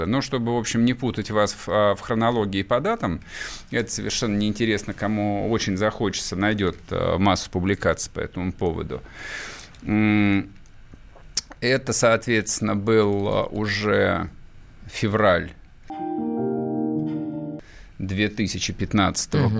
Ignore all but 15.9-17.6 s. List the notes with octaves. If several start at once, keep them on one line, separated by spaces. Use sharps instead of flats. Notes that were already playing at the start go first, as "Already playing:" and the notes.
Already playing: D#4 G5
F3
A#3
C3 F5
D#4
A#3
D#3
D4
D4